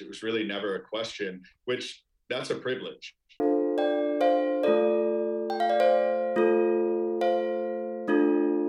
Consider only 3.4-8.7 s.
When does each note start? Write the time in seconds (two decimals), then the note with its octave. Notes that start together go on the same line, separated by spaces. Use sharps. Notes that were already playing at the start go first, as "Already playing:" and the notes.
Already playing: D4 F4 A4 C5 F5
3.78 D5 G5
4.21 C5 F5
4.63 A3 F4 A4 D5
5.50 G5
5.60 F5
5.70 D5
5.80 C5 F5
6.36 A3 F4 A4
7.21 C5 F5
8.08 A3 D4 F4 A4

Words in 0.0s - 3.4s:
It was really never a question, which that's a privilege.